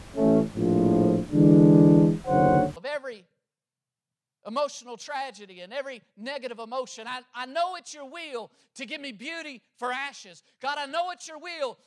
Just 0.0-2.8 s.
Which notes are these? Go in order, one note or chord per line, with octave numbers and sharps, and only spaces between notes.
A1 A3 C#4
A#1 A2 F3
D3 E3 G#3 D4
F#1 D#2 D3 C5 C#5 F#5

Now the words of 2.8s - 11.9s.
of every emotional tragedy and every negative emotion. I, I know it's your will to give me beauty for ashes. God, I know it's your will